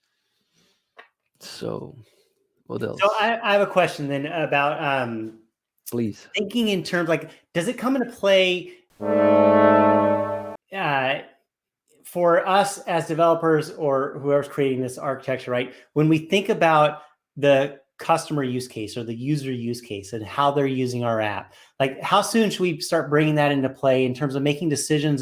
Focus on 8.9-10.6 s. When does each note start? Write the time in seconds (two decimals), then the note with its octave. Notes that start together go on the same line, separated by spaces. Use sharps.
9.02 G#2 A3 D5